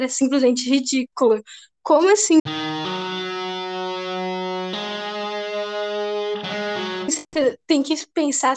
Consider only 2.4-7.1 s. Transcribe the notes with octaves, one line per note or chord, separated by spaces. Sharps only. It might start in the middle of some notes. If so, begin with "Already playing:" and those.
D#3
F#3
G#3
F#3
G#3
F#3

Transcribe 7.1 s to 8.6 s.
você tem que pensar